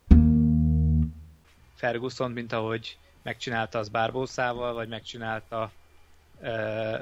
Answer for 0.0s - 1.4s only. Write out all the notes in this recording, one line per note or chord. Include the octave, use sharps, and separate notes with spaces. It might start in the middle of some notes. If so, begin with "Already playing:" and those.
D#2 A#3